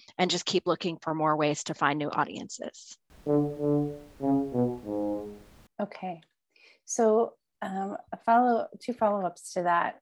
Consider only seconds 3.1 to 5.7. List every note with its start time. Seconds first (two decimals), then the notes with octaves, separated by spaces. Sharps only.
3.27 D3
3.59 D3
4.22 C#3
4.53 B2
4.85 G#2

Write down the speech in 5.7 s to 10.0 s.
Okay. So, um, follow two follow ups to that.